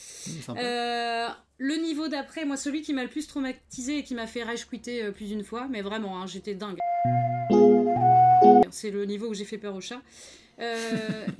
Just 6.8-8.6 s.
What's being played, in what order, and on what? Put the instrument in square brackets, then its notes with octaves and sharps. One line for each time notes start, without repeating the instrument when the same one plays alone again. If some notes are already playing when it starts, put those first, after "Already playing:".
Already playing: [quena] F5
[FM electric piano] B2
G#3 B3 F4 G#4
[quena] F5
[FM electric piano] B2 [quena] G#5
[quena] F#5
[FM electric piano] G#3 B3 F4 G#4